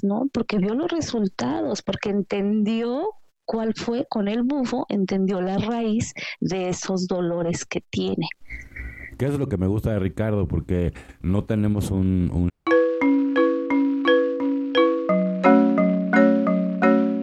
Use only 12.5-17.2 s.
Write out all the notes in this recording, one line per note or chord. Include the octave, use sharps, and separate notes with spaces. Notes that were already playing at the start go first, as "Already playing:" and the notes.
E4 B4
C#4
E4 B4
C#4
E4 B4
C#4
E4 B4
F#3
A3 C#4 F#4 C#5
F#3
A3 C#4 F#4 C#5
F#3
A3 C#4 F#4 C#5